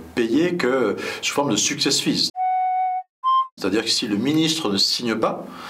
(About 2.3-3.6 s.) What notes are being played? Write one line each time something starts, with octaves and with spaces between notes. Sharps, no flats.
F#5
C6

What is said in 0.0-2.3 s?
payés que sous forme de success fees.